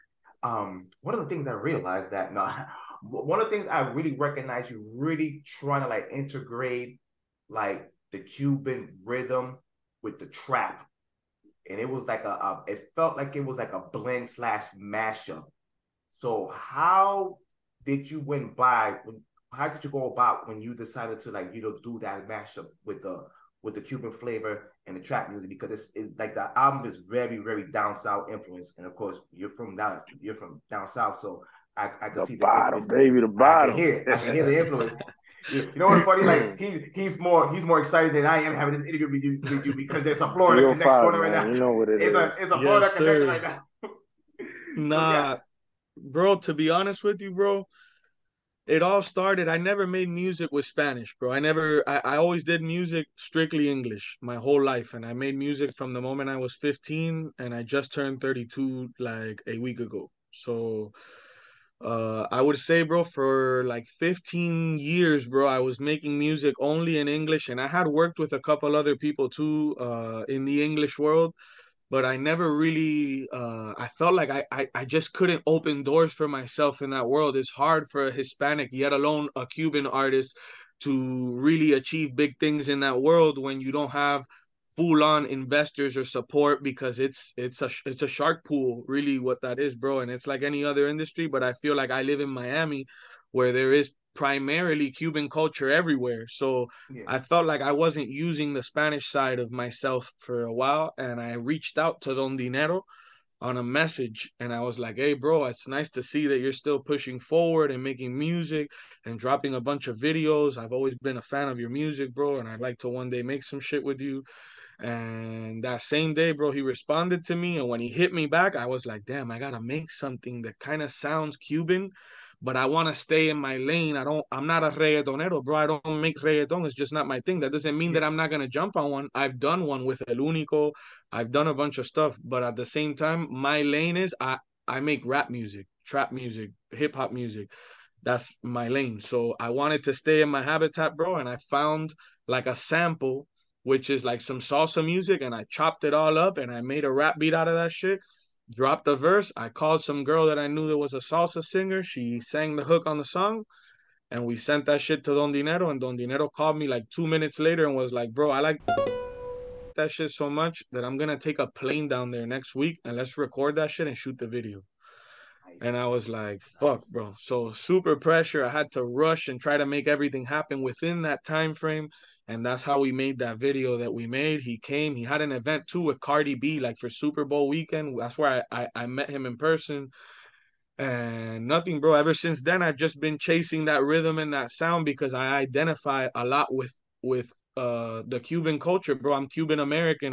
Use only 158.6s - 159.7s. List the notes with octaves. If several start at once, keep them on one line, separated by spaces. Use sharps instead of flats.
F5
C#5
B4